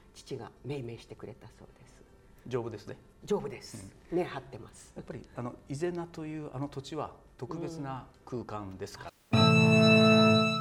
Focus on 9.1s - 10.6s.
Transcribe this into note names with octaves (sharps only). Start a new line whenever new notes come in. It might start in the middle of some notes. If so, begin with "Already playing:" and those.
A2 C3 E3 A3 E6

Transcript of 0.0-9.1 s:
父が命名してくれたそうです。丈夫ですね。丈夫です、根張ってます。やっぱりあの伊是名というあの土地は特別な空間ですから。